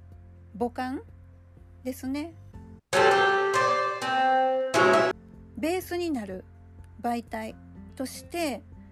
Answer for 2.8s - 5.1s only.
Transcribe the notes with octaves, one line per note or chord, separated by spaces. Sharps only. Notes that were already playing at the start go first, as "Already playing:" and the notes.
F#3 G3 C4 A4
G4
C5 D5
C4
F#3 G#3 C#4 E4
E5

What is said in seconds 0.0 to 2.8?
母艦ですね。